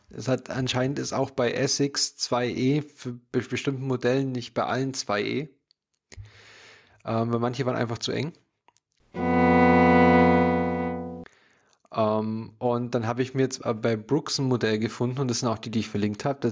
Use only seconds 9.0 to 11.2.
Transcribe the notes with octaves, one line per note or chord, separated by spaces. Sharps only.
F2 B3